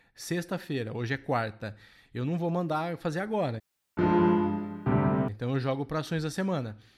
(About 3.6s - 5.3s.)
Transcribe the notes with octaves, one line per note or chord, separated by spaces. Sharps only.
G2 F3 G#3
D2 C3 G3 G4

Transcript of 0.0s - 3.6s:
sexta-feira, hoje é quarta. eu não vou mandar fazer agora.